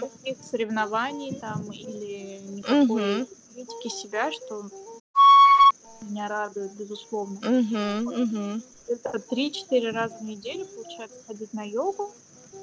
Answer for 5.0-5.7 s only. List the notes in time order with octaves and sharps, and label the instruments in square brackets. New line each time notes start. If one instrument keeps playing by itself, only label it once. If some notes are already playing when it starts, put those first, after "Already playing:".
[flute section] C#6